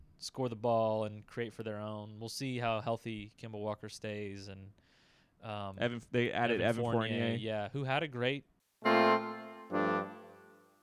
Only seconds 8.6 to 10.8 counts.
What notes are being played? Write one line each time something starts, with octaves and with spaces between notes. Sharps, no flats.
A#2 A3 C4 F4
G2 F3 A3 D4